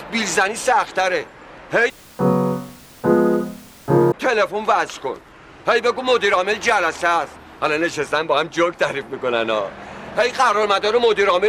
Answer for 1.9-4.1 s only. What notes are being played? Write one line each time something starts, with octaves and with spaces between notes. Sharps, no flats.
C#3 F#3 B3
F3 G#3 B3
C#3 F3 A#3 D#4